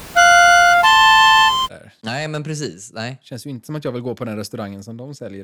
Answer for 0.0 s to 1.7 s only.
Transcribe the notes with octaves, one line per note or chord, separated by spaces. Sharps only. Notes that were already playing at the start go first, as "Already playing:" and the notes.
F5 F#6
A5 C6